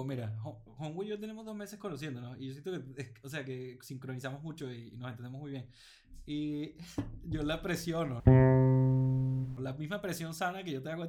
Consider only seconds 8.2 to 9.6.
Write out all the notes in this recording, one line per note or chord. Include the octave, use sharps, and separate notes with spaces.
C3